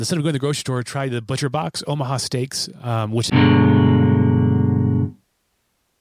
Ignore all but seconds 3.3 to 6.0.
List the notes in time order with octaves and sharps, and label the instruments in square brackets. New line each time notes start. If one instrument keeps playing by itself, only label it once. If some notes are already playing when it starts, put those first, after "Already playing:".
[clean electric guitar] G2 B2 D3 D#3 F#3 G#3